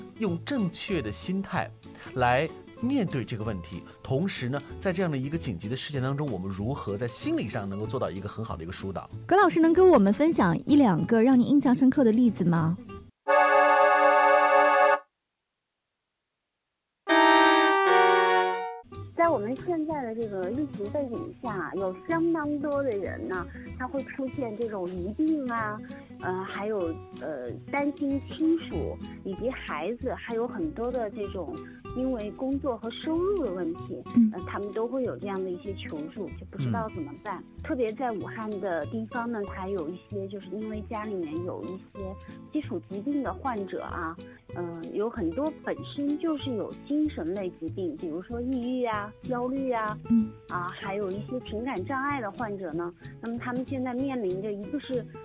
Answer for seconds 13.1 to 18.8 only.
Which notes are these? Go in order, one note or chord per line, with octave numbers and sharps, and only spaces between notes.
D4 G#4 C#5 F#5 A5
D#4 E4 G4 A5 A#5
F#3 F#4 A#4 F#5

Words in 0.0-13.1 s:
用正确的心态来。面对这个问题，同时呢，在这样的一个紧急的事件当中，我们如何在心理上能够做到一个很好的一个疏导？葛老师能跟我们分享一两个让你印象深刻的例子吗？